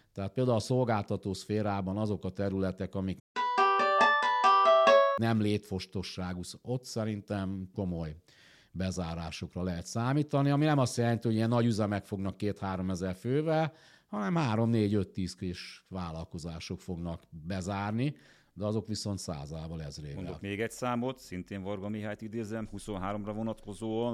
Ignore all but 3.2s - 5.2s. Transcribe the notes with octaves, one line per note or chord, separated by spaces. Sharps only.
B4
G4
D5
A5
B4
G4
E5
C#5